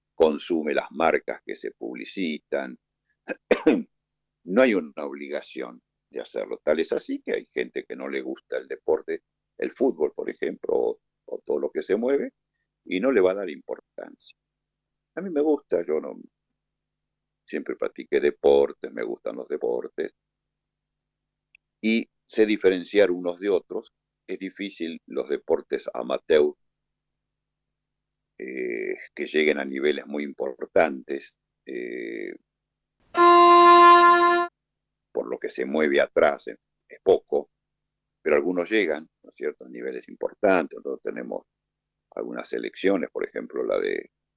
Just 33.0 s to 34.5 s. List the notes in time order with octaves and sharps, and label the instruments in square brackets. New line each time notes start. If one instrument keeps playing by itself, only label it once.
[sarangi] F4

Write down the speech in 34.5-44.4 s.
por lo que se mueve atrás, es poco, pero algunos llegan, ¿no es cierto?, a niveles importantes. Nosotros tenemos algunas selecciones, por ejemplo, la de